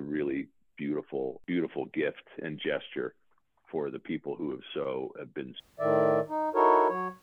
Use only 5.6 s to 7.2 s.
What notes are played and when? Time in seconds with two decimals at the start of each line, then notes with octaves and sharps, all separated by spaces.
5.80 A2 D#3 D5 E5
6.29 D#4
6.55 D#4 E4 F#4 A4 A#4 C#5
6.89 F#3 C#5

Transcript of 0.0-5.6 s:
really beautiful beautiful gift and gesture for the people who have so have been